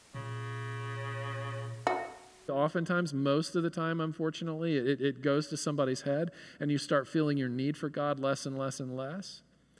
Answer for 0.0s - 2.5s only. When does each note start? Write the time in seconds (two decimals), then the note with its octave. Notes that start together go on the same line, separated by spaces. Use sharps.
0.15 A#2 C#3
1.87 F#4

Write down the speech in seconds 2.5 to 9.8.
Oftentimes, most of the time, unfortunately, it, it goes to somebody's head, and you start feeling your need for God less and less and less.